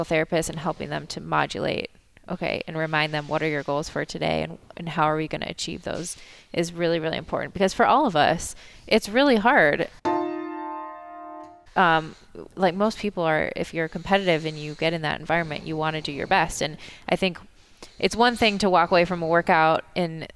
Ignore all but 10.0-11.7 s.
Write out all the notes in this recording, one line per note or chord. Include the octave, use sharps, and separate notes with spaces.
D#4 F4 A5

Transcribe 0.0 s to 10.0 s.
therapist and helping them to modulate, okay, and remind them what are your goals for today and, and how are we going to achieve those is really, really important. Because for all of us, it's really hard.